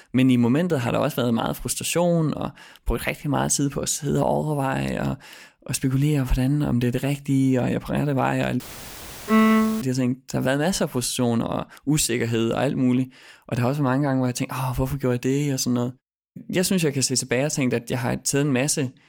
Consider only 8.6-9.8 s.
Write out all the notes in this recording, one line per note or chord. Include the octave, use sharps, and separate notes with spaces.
A3